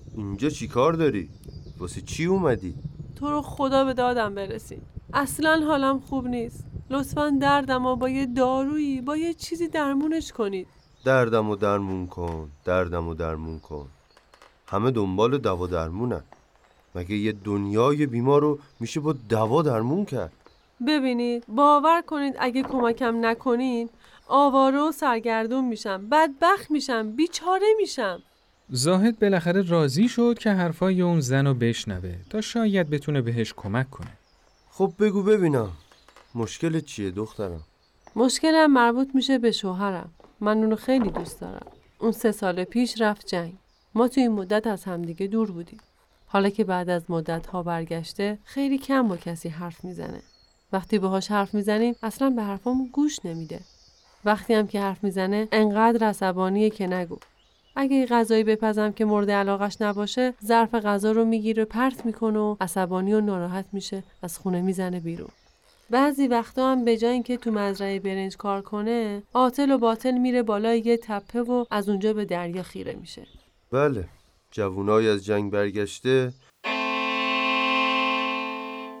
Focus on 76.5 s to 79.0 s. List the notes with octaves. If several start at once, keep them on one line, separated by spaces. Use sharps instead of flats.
A3 C4